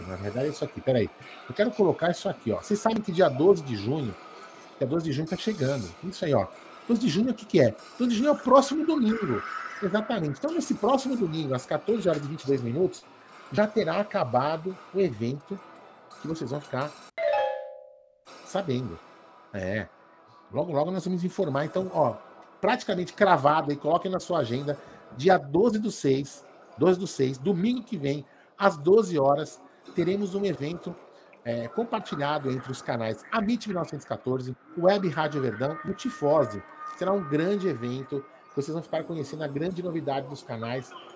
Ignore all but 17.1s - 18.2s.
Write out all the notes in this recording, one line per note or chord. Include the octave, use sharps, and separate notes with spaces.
E5
D5
C#5
G#5
C5